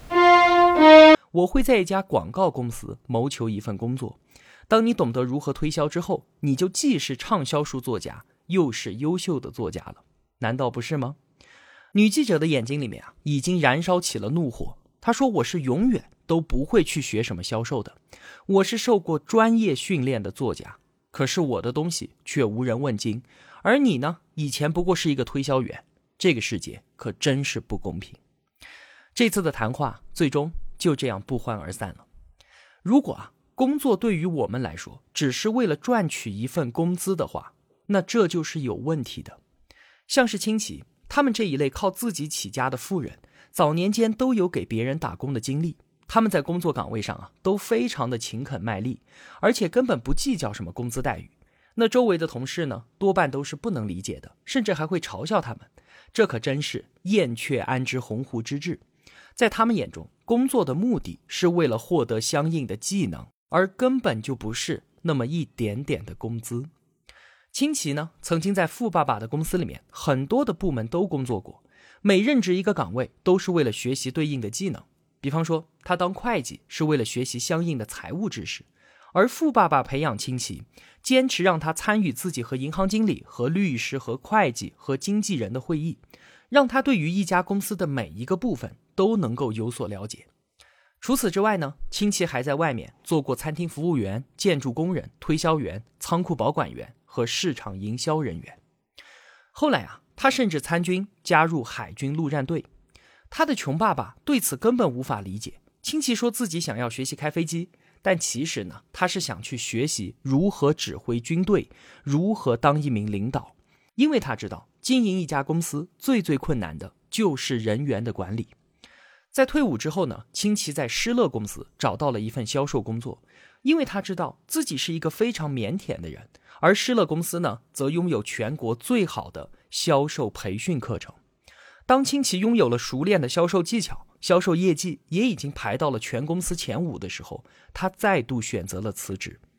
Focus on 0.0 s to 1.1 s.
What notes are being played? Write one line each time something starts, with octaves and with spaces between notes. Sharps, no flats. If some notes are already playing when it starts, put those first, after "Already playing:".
F4
D#4